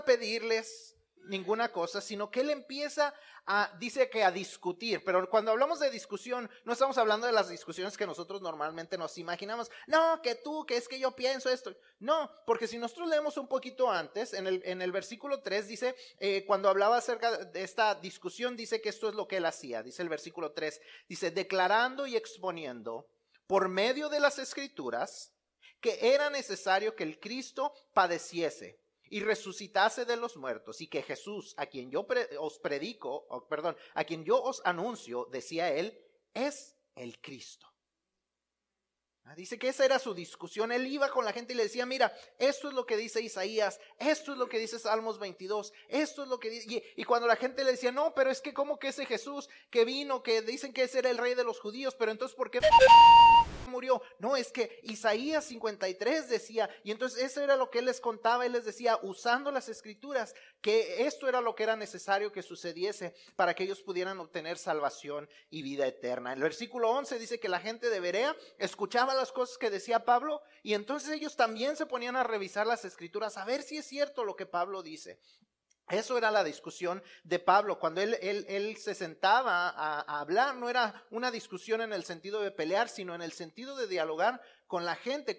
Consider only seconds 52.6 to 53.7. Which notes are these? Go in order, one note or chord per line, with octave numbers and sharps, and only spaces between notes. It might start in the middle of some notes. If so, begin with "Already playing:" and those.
D#5
A#5
C5
A#5